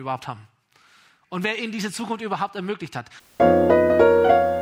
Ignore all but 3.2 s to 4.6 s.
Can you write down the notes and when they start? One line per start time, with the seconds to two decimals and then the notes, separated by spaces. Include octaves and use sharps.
3.40 F2 F3 B3 D#4 C#5 F5
3.70 B4 D#5
3.90 D#5
3.99 A#4 C#5
4.24 F#5
4.29 C#5 F5